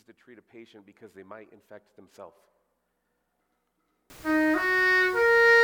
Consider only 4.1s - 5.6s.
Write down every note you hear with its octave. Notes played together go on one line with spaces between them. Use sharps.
D#4
F#4
A#4